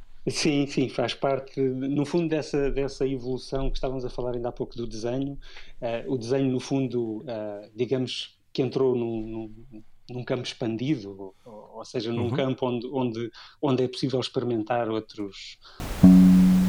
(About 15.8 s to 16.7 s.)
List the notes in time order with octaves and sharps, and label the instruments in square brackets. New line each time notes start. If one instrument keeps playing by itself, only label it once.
[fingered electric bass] F#3 C#4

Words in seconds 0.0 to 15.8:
Sim, sim, faz parte, no fundo, dessa, dessa evolução que estávamos a falar ainda há pouco do desenho. Uh, o desenho, no fundo, uh, digamos que entrou num, num, num campo expandido, ou, ou seja, num uhum. campo onde, onde, onde é possível experimentar outros,